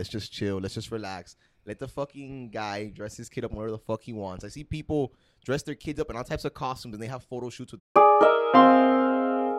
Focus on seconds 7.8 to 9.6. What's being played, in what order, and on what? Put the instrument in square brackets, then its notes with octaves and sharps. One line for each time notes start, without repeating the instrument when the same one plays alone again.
[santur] G#4 D5
A#4 D#5 E5
[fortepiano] C4 F5 C6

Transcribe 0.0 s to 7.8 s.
Let's just chill. Let's just relax. Let the fucking guy dress his kid up whatever the fuck he wants. I see people dress their kids up in all types of costumes and they have photo shoots with